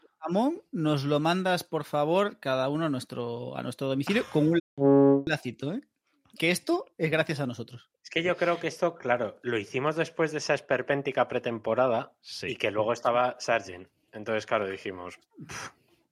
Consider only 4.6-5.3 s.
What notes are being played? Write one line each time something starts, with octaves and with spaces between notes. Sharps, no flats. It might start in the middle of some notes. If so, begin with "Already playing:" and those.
C#3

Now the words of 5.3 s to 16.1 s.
lacito, ¿eh? Que esto es gracias a nosotros. Es que yo creo que esto, claro, lo hicimos después de esa esperpéntica pretemporada Sí. y que luego estaba Sargent. Entonces, claro, dijimos, "Pf,